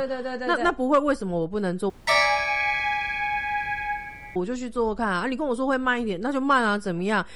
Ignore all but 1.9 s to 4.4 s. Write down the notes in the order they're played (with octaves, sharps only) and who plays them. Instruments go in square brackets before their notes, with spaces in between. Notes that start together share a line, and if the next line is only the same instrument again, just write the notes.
[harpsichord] D5 E5 A#5 [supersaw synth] G#5 [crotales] B6 C#7 D7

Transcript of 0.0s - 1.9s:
对对对对。那那不会，为什么我不能做？